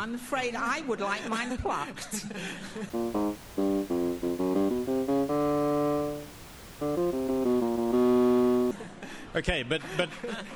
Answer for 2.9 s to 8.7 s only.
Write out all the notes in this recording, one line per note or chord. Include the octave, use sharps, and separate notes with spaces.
A#2
G#2
G2
F2
F2
F#2
G2
B2
C3
C#3
D3
D3
F3
C3
C3
B2
A#2
A#2
B2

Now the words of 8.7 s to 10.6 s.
okay, but but